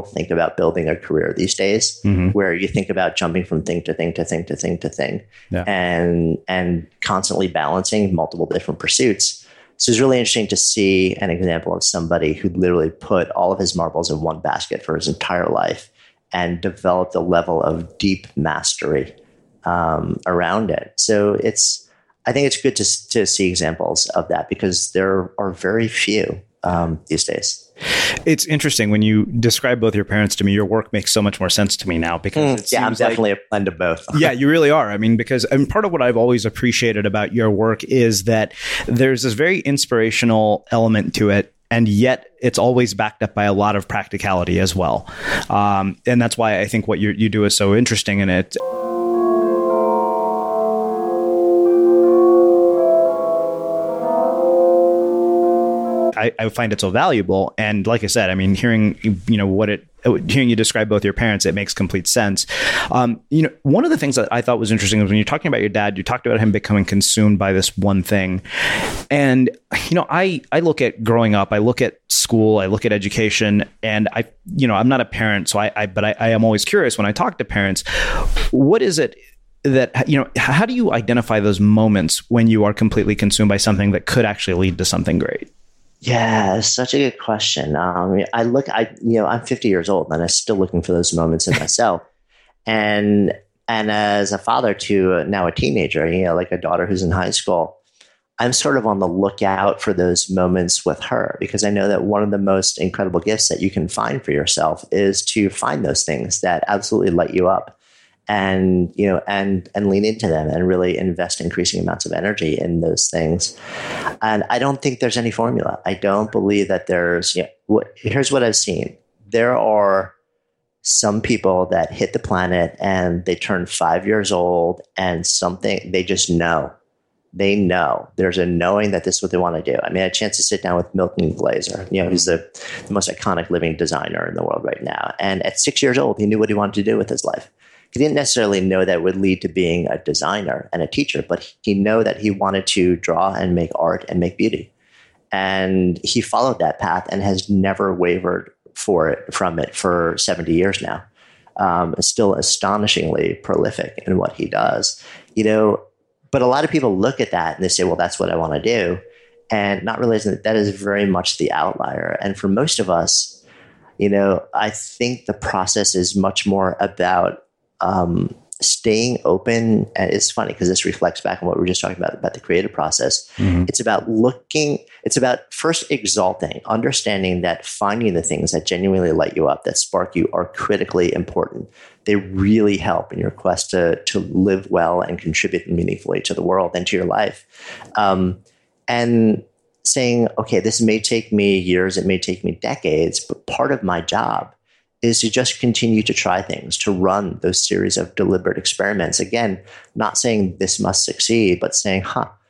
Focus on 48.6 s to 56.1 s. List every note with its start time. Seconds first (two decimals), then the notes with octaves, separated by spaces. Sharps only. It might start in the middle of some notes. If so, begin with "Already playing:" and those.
Already playing: F#3 C5
48.71 A#2
48.93 F#3
49.13 A2 C#5
49.34 F#3
49.41 C5
49.56 A2
49.70 A#4
49.76 F#3
49.98 A2
50.18 F#3
50.39 A2
50.60 F#3
50.81 A#2 G#4
51.02 F3
51.23 A#2
51.44 F3
51.65 A#2 G4
51.86 F3
52.03 A#2 F4 F#4
52.28 F3
52.49 G#2
52.70 E3
52.77 E4
52.91 G#2
53.05 C#4
53.11 E3
53.33 G#2
53.54 E3
53.75 G#2
53.88 A#3
53.95 E3
54.03 B3
54.16 A#2 C4
54.37 F3
54.59 A#2
54.80 F3
55.00 A#2 D4
55.22 F3
55.43 A#2 F4
55.64 F3
55.84 A#2 E4